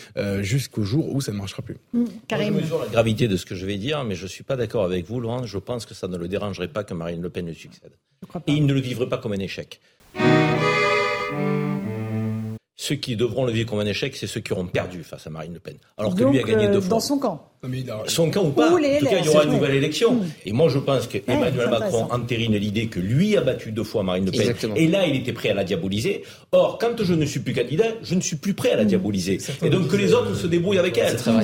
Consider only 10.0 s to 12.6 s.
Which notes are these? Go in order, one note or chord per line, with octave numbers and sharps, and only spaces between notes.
D2 B2 D#3 D4 D#4 F#4
G#4 B4 D5
D3 G3
A2